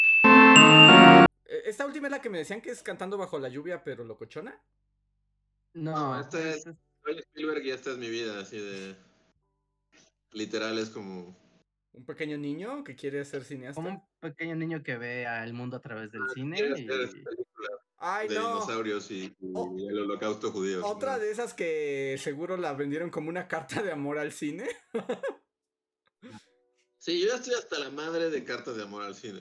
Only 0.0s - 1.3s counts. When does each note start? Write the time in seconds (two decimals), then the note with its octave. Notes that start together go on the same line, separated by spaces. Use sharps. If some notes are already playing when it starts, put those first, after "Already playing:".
Already playing: E7
0.24 A3 C4
0.56 D#3 F7
0.88 F#3 A#3 C#4 F4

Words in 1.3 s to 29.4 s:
eh, esta última es la que me decían que es cantando bajo la lluvia, pero locochona. No, No, esta es- Soy Spielberg y esta es mi vida, así de. Literal es como. Un pequeño niño que quiere ser cineasta. como un pequeño niño que ve al mundo a través del cine. Quiere y- Ay, de no. dinosaurios y, y el holocausto judío. Otra ¿no? de esas que seguro la vendieron como una carta de amor al cine. Sí, yo ya estoy hasta la madre de cartas de amor al cine.